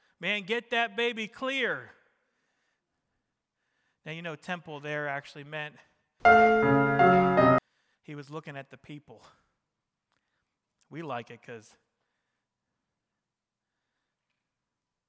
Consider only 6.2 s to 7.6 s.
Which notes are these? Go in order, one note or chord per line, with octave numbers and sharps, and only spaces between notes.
A3 F5
C#3
F#3 F5
C3 D#5